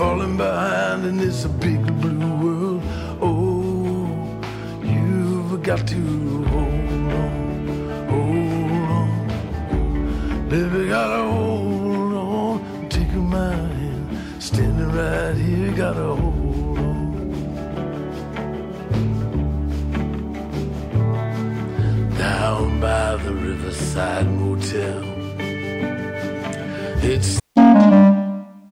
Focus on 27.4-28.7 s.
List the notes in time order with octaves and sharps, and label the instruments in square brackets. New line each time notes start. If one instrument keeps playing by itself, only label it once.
[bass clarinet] A#3 [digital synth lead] C#4
[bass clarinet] G#3
[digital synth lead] D4
[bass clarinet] G3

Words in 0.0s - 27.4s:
falling behind in this big blue world, oh, you've got to hold on, hold on. Baby, gotta hold on, take my hand, standing right here, gotta hold on. Down by the riverside motel, it's